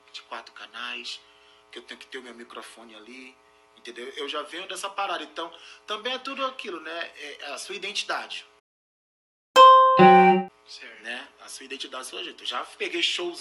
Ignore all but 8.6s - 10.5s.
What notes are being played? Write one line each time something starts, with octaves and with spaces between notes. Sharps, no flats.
C5
F#3 G5